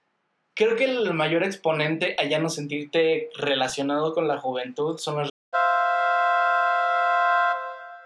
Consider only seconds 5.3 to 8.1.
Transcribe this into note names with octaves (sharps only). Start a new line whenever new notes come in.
C5 E5 F5